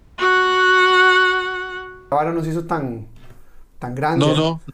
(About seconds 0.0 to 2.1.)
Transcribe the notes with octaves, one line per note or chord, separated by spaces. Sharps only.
F#4 F#5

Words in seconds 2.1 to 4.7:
vara no se hizo tan, tan grande. No, no.